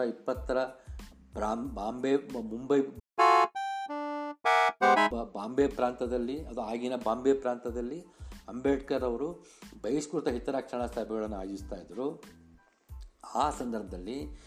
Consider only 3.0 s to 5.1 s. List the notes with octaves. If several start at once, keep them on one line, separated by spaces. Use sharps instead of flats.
F4 F#4 A4 F5 G#5
G5
D4
A#4 E5 F#5 G#5 D6
G#3 B3 G4 C5 F#5
G#3 D#4 E5 G#5 B5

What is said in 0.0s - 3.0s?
ಇಪ್ಪತ್ತರ ಬಾಂಬೆ, ಮುಂಬೈ